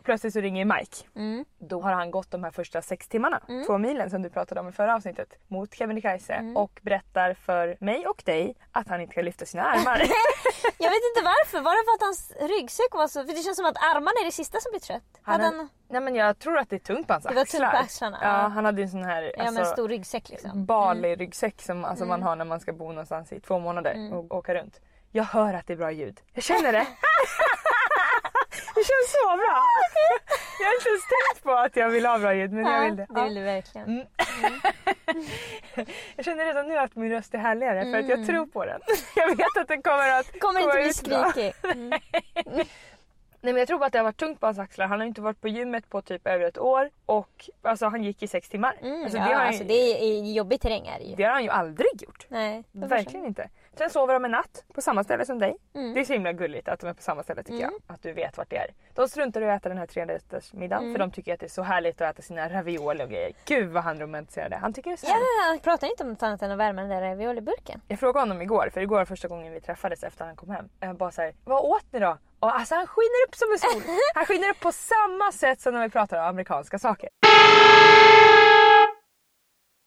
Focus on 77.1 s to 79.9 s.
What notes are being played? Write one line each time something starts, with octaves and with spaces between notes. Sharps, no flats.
G#4 A4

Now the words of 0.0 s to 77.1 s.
Och plötsligt så ringer Mike. Då har han gått de här första sex timmarna, två milen som du pratade om i förra avsnittet, mot Kebnekaise och berättar för mig och dig att han inte kan lyfta sina armar. Jag vet inte varför. Var det för att hans ryggsäck var så... För det känns som att armarna är det sista som blir trött. Han Hade han... Nej men jag tror att det är tungt på hans Det var axlar. tungt på axlarna, Ja, han hade ju en sån här Ja men alltså, stor ryggsäck liksom. Bali-ryggsäck som alltså, man har när man ska bo någonstans i två månader Mm. och åka runt. Jag hör att det är bra ljud. Jag känner det. det känns så bra. jag har inte ens tänkt på att jag vill ha bra ljud men jag vill det. det vill du verkligen. Jag känner redan nu att min röst är härligare för att jag tror på den. jag vet att den kommer att Mm. Kommer inte bli skrikig. Nej men jag tror bara att det har varit tungt på hans axlar. Han har inte varit på gymmet på typ över ett år och alltså han gick i sex timmar. Mm, alltså, ja, det, har han, alltså det är jobbig terräng är det ju. det har han ju aldrig gjort. Nej, Verkligen inte. Sen sover de en natt på samma ställe som dig. Mm. Det är så himla gulligt att de är på samma ställe tycker jag. Att du vet vart det är. De struntar i att äta den här trerättersmiddagen Mm. för de tycker att det är så härligt att äta sina ravioli och grejer. Gud vad han romantiserade. Han tycker det är så Ja, härligt. han pratar inte om något annat än att värma den där ravioliburken. Jag frågade honom igår, för igår var första gången vi träffades efter han kom hem. Jag bara såhär, vad åt ni då? Och alltså han skiner upp som en sol. Han skiner upp på samma sätt som när vi pratar om amerikanska saker.